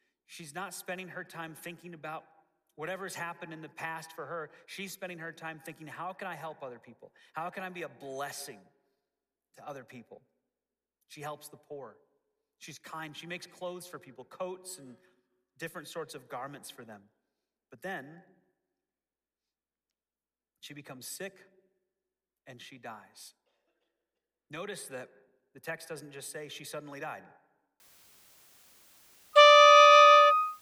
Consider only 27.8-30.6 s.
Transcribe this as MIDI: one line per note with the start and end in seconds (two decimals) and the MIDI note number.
29.36 30.28 74
29.36 30.52 87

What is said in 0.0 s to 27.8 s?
She's not spending her time thinking about whatever's happened in the past for her. She's spending her time thinking, how can I help other people? How can I be a blessing to other people? She helps the poor. She's kind. She makes clothes for people, coats and different sorts of garments for them. But then she becomes sick and she dies. Notice that the text doesn't just say she suddenly died.